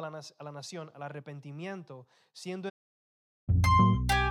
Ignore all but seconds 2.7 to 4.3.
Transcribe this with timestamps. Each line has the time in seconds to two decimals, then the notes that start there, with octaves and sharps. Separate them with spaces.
3.49 A1 F2
3.64 C6
3.79 A2 F#3 A#3
3.94 B1
4.09 G4 G#5